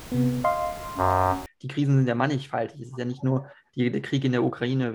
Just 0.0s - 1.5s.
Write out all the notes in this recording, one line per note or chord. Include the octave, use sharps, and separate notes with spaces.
C3 B3
D#5 F5 C6
F#2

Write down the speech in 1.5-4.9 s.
die Krisen sind ja mannigfaltig. Es ist ja nicht nur die, der Krieg in der Ukraine.